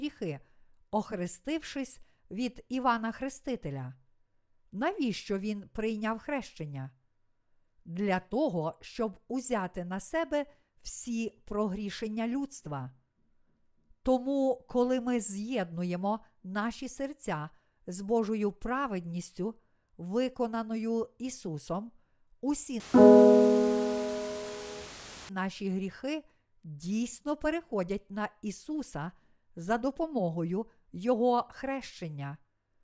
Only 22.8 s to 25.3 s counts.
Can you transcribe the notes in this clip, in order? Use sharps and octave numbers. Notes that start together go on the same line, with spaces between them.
G#3 B3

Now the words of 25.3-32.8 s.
наші гріхи дійсно переходять на Ісуса за допомогою Його хрещення.